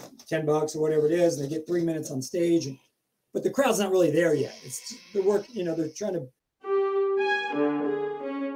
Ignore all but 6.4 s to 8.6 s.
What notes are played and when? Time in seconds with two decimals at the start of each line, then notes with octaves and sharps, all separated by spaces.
6.64 G4
7.20 G#5
7.53 D3
7.84 G#4
8.23 C#4